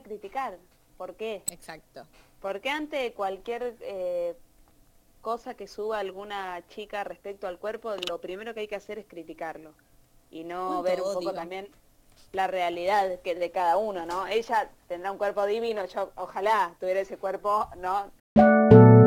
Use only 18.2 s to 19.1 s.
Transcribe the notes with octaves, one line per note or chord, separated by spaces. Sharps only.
A3 D5 F#5
A#2 F#3 B3 A4